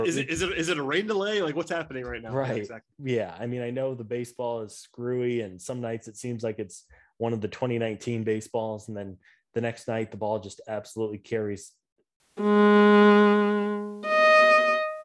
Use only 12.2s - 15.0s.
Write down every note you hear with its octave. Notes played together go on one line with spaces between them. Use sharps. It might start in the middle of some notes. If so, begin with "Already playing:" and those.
G#3
D#5